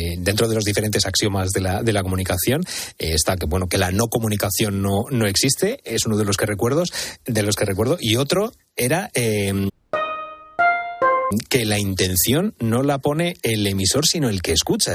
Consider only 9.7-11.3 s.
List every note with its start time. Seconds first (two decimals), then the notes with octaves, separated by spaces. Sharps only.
9.93 D#5
10.59 F5
11.02 C5